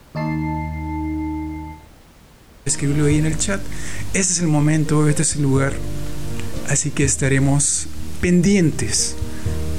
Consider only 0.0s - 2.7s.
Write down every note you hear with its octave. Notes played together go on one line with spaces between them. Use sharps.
D#2 D#4 A5 C7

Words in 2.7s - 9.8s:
escribirlo ahí en el chat, este es el momento, este es el lugar. Así que estaremos pendientes